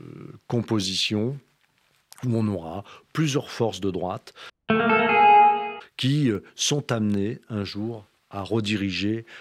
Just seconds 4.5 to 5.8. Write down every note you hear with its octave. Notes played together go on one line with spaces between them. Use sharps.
A3
A#3
A4
A#3
G#4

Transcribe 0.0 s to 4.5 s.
composition où on aura plusieurs forces de droite